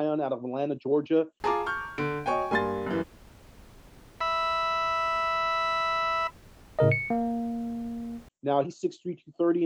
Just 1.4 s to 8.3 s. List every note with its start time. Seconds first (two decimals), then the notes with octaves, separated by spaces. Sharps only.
1.44 F4 G#4 A5 A#5 D6
1.66 C#6 F6 G6
1.98 D3 D7
2.26 F#4 C#5 D#5 G5 G#5 C#6
2.51 G2 A#3 G#5 C6 A6
2.86 F#2 E3
4.21 E5 B5
6.79 A2 C#3 A#4 D#5
6.92 C#7
7.10 A#3